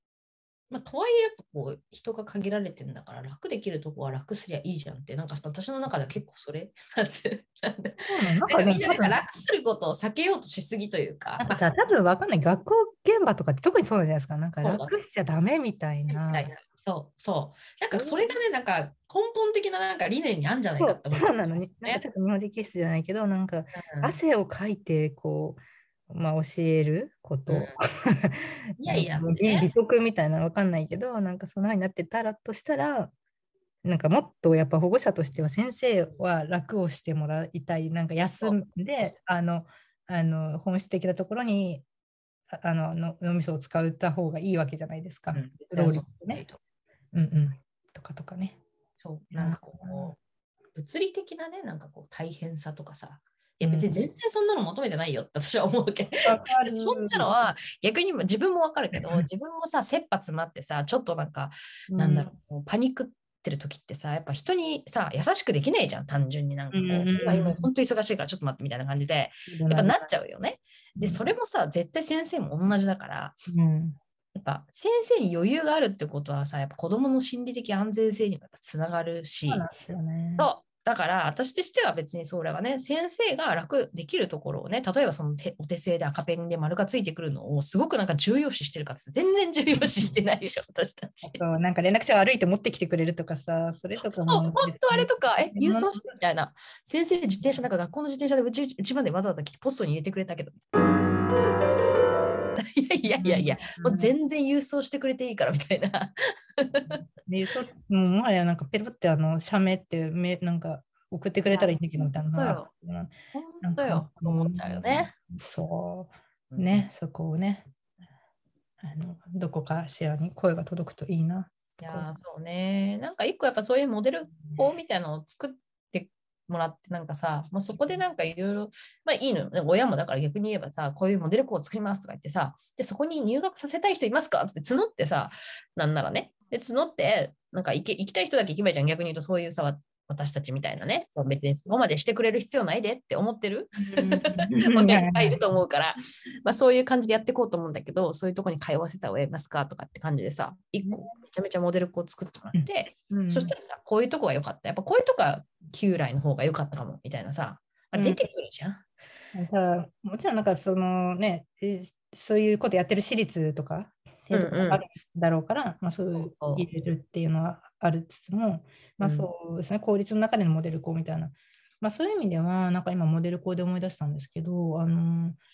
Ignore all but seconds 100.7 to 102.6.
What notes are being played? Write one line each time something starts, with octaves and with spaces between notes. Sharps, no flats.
G2 D#3 F#3 B3 F#4 G#4
B4
A#4
G4 A4
C5 D5
A#4 C5
A#4
A4 B4
D5 E5